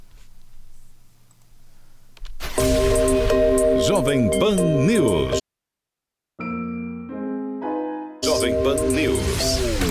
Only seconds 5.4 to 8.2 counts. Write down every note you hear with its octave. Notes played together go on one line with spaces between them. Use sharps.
F2 A#3 E6 D7
G#3 C4
D#4 F4 B4 G#5 A#5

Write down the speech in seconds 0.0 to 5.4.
Jovem Pan News.